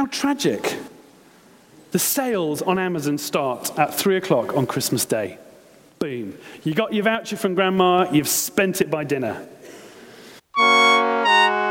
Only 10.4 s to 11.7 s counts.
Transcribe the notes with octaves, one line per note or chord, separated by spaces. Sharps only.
A#3 C#4 F#4 C#6
G#3 F#4 A#5